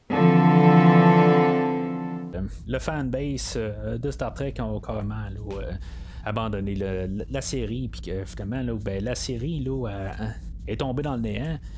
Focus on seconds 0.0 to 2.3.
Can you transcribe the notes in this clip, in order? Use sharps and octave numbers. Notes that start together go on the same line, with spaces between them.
D3 E3 F3 C4 A4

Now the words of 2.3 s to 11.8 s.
le, fanbase de Star Trek a carrément abandonné la série, puis que finalement, là, ben, la série là, est tombée dans le néant.